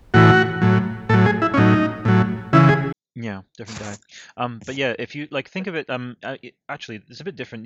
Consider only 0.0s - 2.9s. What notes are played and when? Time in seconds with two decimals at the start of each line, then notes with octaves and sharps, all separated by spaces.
0.14 A2 E3 F#4
0.62 A2 F#3
1.09 A2 A4
1.14 F#3
1.26 G#4
1.42 E4
1.54 C#4
1.57 A2 F#3 D#4
2.05 A2 F#3
2.53 C#3 E3 E4
2.69 G#4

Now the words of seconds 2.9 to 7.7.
Yeah, different guy. Um, but yeah, if you like think of it, um, uh, actually, it's a bit different.